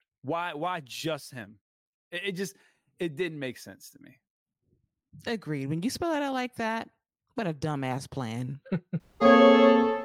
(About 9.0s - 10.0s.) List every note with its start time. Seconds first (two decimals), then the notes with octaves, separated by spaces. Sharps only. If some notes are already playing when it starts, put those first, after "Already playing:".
9.22 A#3 C4 G#4 A4 C#5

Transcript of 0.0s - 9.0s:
Why why just him? It, it just it didn't make sense to me. Agreed. When you spell it out like that, what a dumbass plan.